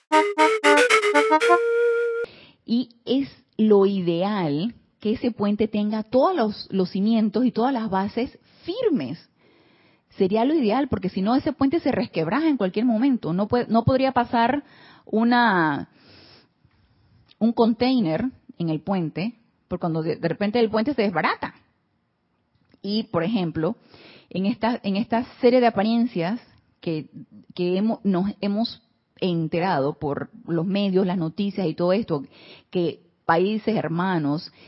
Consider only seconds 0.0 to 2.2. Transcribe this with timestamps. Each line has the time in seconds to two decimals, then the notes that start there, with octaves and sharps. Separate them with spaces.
0.12 D#4 G#4
0.38 D#4 A4
0.64 D4 G#4
0.77 B4
0.90 A4
1.02 G#4
1.14 D4 A4
1.31 D#4
1.40 A#4
1.49 F4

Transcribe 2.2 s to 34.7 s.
Y es lo ideal que ese puente tenga todos los, cimientos y todas las bases firmes. Sería lo ideal, porque si no, ese puente se resquebraja en cualquier momento. No, no podría pasar una, un container en el puente, cuando de repente el puente se desbarata. Y, por ejemplo, en esta, en esta serie de apariencias que, hemos, nos hemos enterado por los medios, las noticias y todo esto, que países hermanos